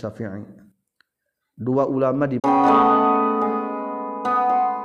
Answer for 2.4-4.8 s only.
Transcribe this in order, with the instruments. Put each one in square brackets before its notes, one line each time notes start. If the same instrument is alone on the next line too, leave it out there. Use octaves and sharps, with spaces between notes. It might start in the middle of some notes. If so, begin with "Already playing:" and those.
[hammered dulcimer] C#3 B3 G5
A3 B3 D#5 F#5
G#3
B3
C6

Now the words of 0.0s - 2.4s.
Syafi'i. Dua ulama di